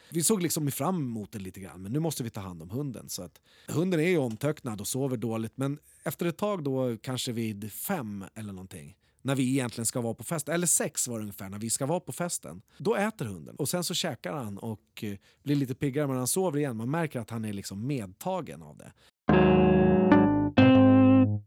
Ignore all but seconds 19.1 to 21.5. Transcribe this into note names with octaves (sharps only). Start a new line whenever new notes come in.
D#2 G#2 F#3
G#1 D4
G#2 B2 C4
G#2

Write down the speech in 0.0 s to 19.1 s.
Vi såg liksom fram emot det lite grann men nu måste vi ta hand om hunden. Så att, hunden är ju omtöcknad och sover dåligt men efter ett tag då, kanske vid fem eller någonting när vi egentligen ska vara på festen, eller sex var det ungefär, när vi ska vara på festen. Då äter hunden och sen så käkar han och eh, blir lite piggare men han sover igen. Man märker att han är liksom medtagen av det.